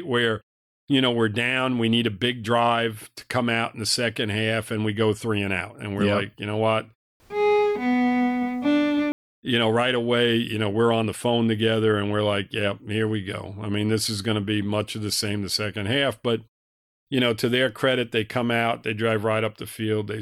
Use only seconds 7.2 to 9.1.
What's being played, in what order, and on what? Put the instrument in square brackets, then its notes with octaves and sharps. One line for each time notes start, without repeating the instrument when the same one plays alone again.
[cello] G#4
B3
D4